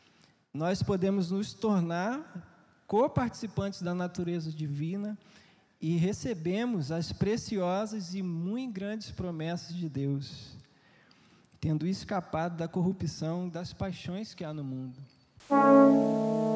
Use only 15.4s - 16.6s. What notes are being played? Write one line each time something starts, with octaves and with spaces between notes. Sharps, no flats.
D#3 A3 C#4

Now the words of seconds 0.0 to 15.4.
nós podemos nos tornar coparticipantes da natureza divina e recebemos as preciosas e muito grandes promessas de Deus, tendo escapado da corrupção das paixões que há no mundo.